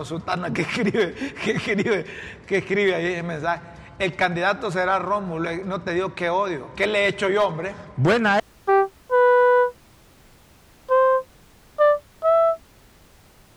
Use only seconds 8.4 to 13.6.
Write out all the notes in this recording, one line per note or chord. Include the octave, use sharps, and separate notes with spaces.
G4
B4
C5
D5
E5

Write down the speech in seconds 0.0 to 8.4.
sutana que escribe, que escribe, que escribe ahí ese mensaje. El candidato será Rómulo, eh, no te digo qué odio. ¿Qué le he hecho yo, hombre? Buena